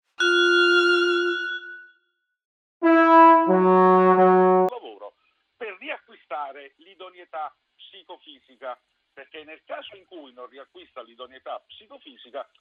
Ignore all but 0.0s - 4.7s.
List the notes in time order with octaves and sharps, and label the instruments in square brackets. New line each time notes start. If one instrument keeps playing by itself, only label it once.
[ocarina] F4 [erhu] F6 [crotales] F#6
[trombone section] E4
F#3
F#3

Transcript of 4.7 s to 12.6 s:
lavoro per riacquistare l'idoneità psicofisica, perché nel caso in cui non riacquista l'idoneità psicofisica